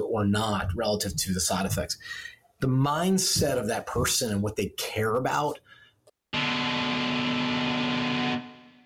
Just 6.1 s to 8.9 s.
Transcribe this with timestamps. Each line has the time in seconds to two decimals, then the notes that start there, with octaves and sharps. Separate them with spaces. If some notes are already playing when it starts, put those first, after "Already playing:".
6.34 B2 D3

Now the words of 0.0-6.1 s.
or not relative to the side effects? The mindset of that person and what they care about,